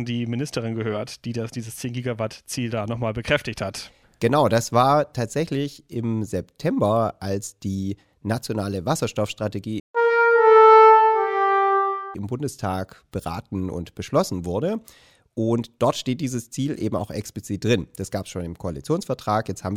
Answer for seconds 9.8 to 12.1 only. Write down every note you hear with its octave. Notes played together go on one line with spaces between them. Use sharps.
A#4
A4
G4